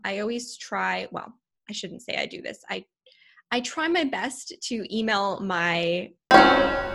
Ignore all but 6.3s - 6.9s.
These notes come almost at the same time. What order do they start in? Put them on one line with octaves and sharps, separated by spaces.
C4 C#4 F#3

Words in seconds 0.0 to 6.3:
I always try, well, I shouldn't say I do this. I I try my best to email my